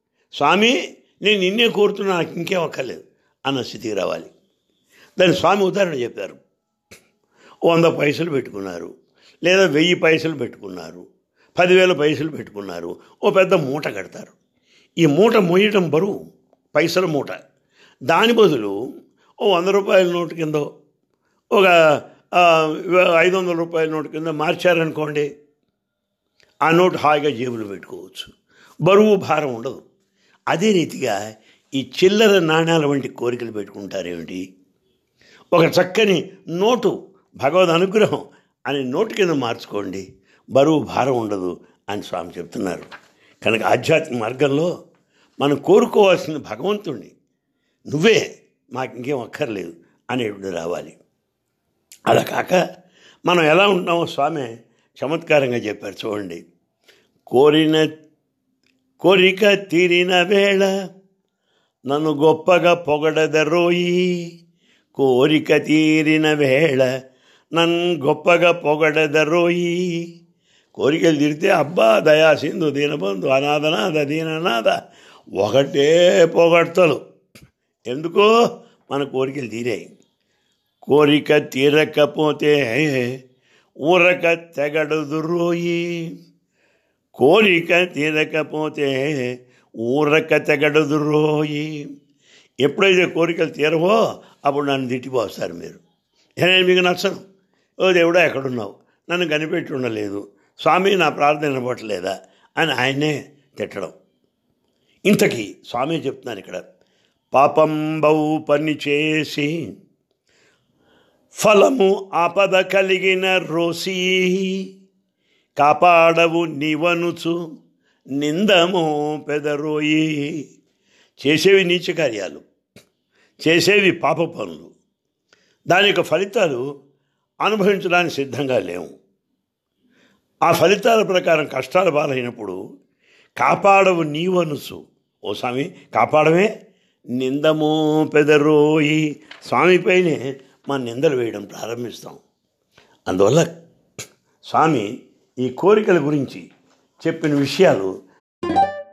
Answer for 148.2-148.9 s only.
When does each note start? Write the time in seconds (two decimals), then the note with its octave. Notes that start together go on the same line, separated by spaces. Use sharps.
148.43 F4
148.49 E4
148.56 G5
148.62 D5